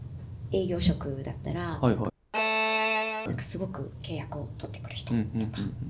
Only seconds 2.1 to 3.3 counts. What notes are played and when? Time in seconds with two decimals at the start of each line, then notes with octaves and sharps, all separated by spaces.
2.34 A3 E7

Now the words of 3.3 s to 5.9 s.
なんかすごく契約を取ってくる人うんとか、うんう